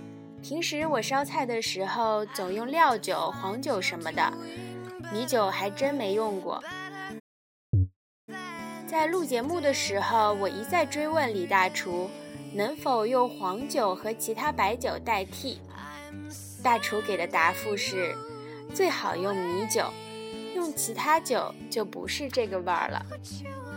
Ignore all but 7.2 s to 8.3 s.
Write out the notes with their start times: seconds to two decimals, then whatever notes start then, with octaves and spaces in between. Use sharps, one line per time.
7.73 F#2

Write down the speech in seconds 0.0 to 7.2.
平时我烧菜的时候总用料酒、黄酒什么的，米酒还真没用过。